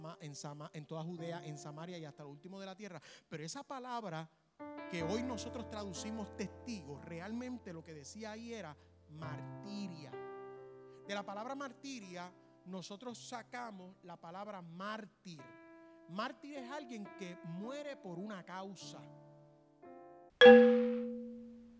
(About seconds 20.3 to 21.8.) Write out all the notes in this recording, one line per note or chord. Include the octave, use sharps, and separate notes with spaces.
A#3 B4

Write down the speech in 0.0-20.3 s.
en, en toda Judea, en Samaria y hasta el último de la tierra. Pero esa palabra que hoy nosotros traducimos testigos, realmente lo que decía ahí era martiria. De la palabra martiria nosotros sacamos la palabra mártir. Mártir es alguien que muere por una causa.